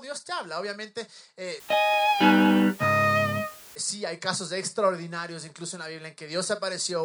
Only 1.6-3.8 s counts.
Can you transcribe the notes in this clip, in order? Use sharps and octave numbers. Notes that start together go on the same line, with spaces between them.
D#5 G#5
G3 B3 D#4
C#2 G#2 D#5